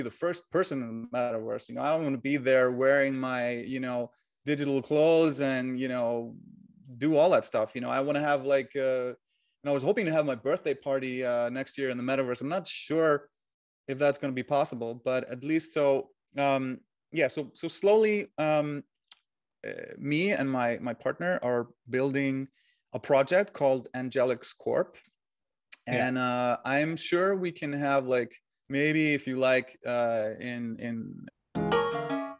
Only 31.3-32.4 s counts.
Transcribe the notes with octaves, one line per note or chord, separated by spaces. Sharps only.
C#2 E3 G#3 F4
A#2 A#4 C#5 G#5 D6 A#6 F#7
E2 D3 F5
C#4 D#5 E5